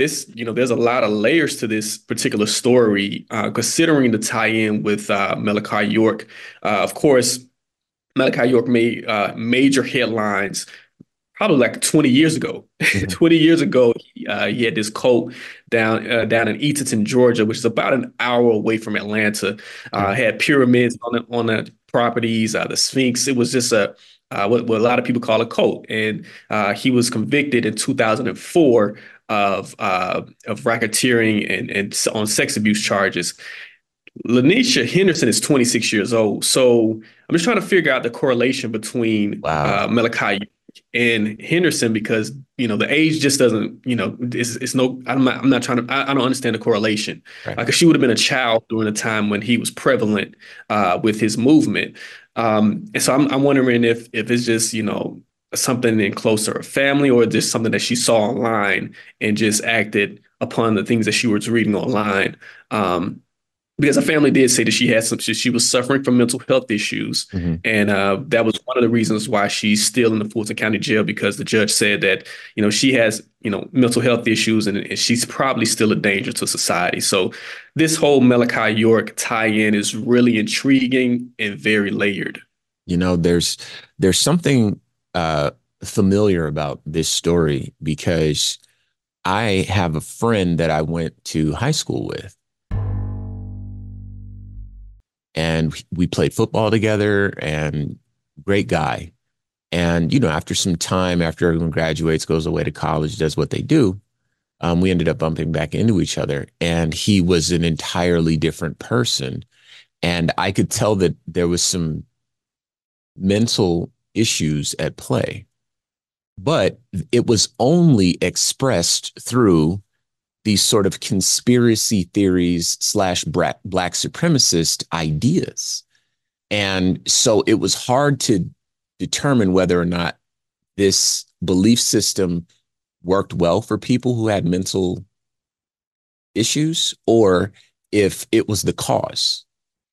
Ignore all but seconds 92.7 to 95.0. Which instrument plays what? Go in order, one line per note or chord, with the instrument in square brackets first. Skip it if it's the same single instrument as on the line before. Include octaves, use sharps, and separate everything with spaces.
[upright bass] G1 D3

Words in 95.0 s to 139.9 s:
and we played football together and great guy. And, you know, after some time, after everyone graduates, goes away to college, does what they do, um, we ended up bumping back into each other. And he was an entirely different person. And I could tell that there was some mental issues at play. But it was only expressed through these sort of conspiracy theories slash black, supremacist ideas. And so it was hard to determine whether or not this belief system worked well for people who had mental issues or if it was the cause.